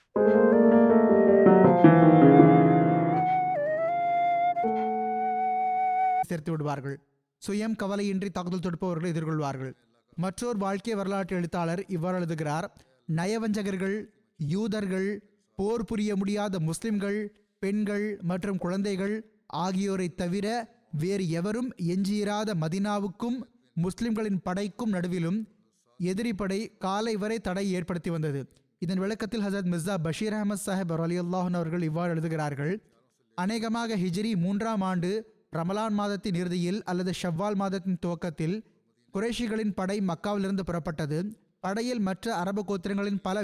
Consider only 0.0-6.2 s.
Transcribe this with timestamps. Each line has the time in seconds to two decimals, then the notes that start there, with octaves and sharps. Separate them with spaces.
0.16 G#3 C5
0.25 A3
0.34 A#3
0.52 A#3 D5
0.63 A3
0.71 A#3
0.90 A3 D#5
1.09 G3
1.27 G3
1.46 F#3
1.64 F3 F5
1.84 E3
2.02 D#3
2.21 C#3
2.39 E3
3.14 F#5
3.56 D5
3.66 D#5
3.78 E5
3.89 F5
4.55 F5
4.63 A3 F#5